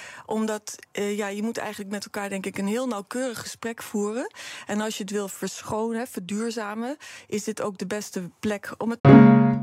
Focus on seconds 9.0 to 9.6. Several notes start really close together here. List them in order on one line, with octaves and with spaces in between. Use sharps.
C#3 G#3 A#3